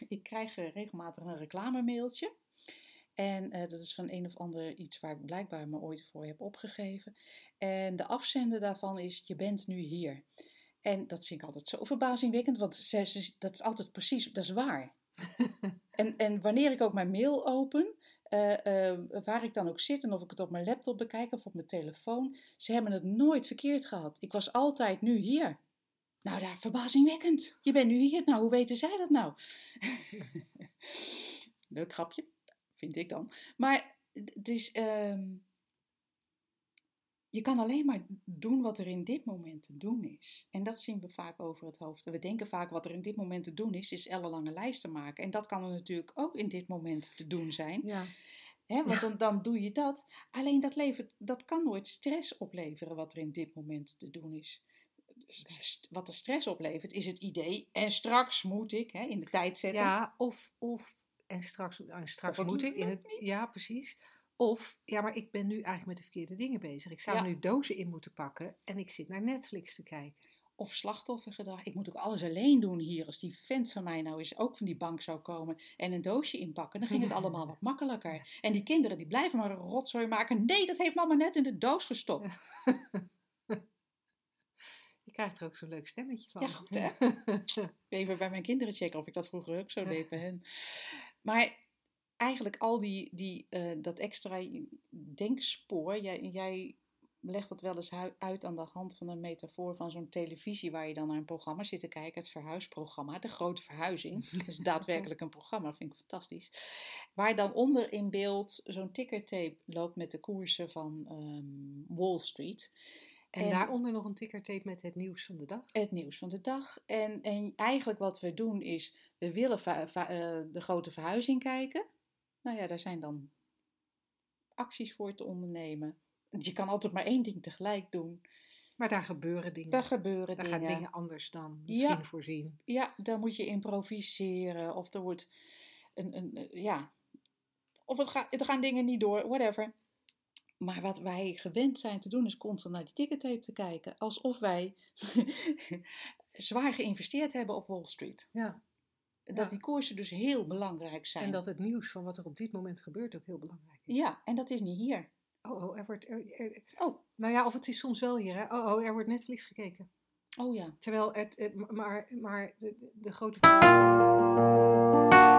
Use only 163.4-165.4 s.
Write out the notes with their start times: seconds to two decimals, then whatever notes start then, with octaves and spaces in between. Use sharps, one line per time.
163.43 G3 E4
163.62 A#2 F4
163.80 A#3
164.00 A#3
164.19 A#3
164.37 A#2
164.56 A#3
164.74 A#3
164.93 D4
165.12 D4 F#4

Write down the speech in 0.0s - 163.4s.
ik krijg eh, regelmatig een reclamemailtje. En eh, dat is van een of ander iets waar ik blijkbaar me ooit voor heb opgegeven. En de afzender daarvan is: Je bent nu hier. En dat vind ik altijd zo verbazingwekkend, want ze, ze- dat is altijd precies, dat is waar. en, en wanneer ik ook mijn mail open, eh, eh, waar ik dan ook zit en of ik het op mijn laptop bekijk of op mijn telefoon, ze hebben het nooit verkeerd gehad. Ik was altijd nu hier. Nou, daar verbazingwekkend. Je bent nu hier. Nou, hoe weten zij dat nou? Leuk grapje, vind ik dan. Maar het is. ehm, je kan alleen maar doen wat er in dit moment te doen is. En dat zien we vaak over het hoofd. En we denken vaak wat er in dit moment te doen is, is ellenlange lijsten maken. En dat kan er natuurlijk ook in dit moment te doen zijn. Ja. Hè? Want dan, dan doe je dat. Alleen dat, levert, dat kan nooit stress opleveren wat er in dit moment te doen is. Wat de stress oplevert is het idee. En straks moet ik hè, in de tijd zetten. Ja, of, of en straks, en straks moet ik. In lukt het, ja, precies. Of, ja, maar ik ben nu eigenlijk met de verkeerde dingen bezig. Ik zou Ja. nu dozen in moeten pakken en ik zit naar Netflix te kijken. Of slachtoffergedrag. Ik moet ook alles alleen doen hier. Als die vent van mij nou eens ook van die bank zou komen en een doosje inpakken, dan ging het allemaal wat makkelijker. En die kinderen die blijven maar een rotzooi maken. Nee, dat heeft mama net in de doos gestopt. Je krijgt er ook zo'n leuk stemmetje van. Ja, goed, hè? Even bij mijn kinderen checken of ik dat vroeger ook zo deed bij hen. Maar eigenlijk al die, die, eh, dat extra denkspoor, jij, jij legt dat wel eens uit aan de hand van een metafoor van zo'n televisie waar je dan naar een programma zit te kijken, het verhuisprogramma, de grote verhuizing. Dat is daadwerkelijk een programma, vind ik fantastisch. Waar dan onder in beeld zo'n tickertape loopt met de koersen van ehm, Wall Street. En, En- daaronder nog een tickertape met het nieuws van de dag. het nieuws van de dag. En, en eigenlijk wat we doen is, we willen eh, de grote verhuizing kijken. Nou ja, daar zijn dan acties voor te ondernemen. Je kan altijd maar één ding tegelijk doen. Maar daar gebeuren dingen. Daar gebeuren daar dingen. gaan dingen anders dan misschien Ja. voorzien. Ja, daar moet je improviseren. Of er wordt een, een ja. Of het gaat, er gaan dingen niet door, whatever. Maar wat wij gewend zijn te doen is constant naar die tickertape te kijken. Alsof wij zwaar geïnvesteerd hebben op Wall Street. Ja. Dat Ja. die koersen dus heel belangrijk zijn. En dat het nieuws van wat er op dit moment gebeurt ook heel belangrijk is. Ja, en dat is niet hier. Oh, oh, er wordt. Er, er- Oh, nou ja, of het is soms wel hier, hè? Oh, oh, er wordt Netflix gekeken. oh ja. Terwijl het. eh, maar maar de- de grote